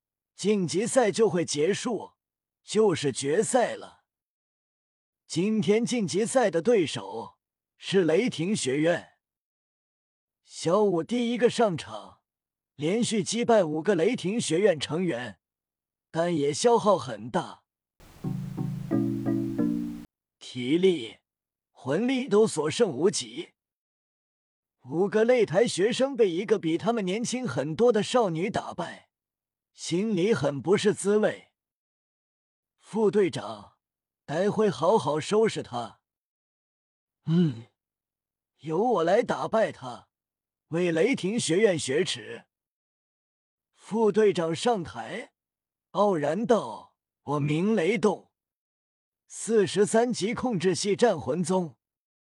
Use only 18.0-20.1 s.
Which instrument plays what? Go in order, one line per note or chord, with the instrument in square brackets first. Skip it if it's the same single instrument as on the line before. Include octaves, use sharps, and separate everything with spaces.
[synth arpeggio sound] C3 D#3 F#3
C3 D#3 F#3
B2 G#3 C#4 E4
B2 G#3 C#4 E4
F3 A#3 D4